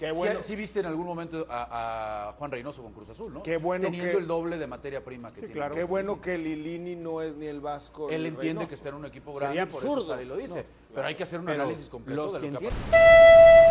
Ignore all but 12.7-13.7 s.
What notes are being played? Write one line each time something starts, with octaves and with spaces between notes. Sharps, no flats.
E5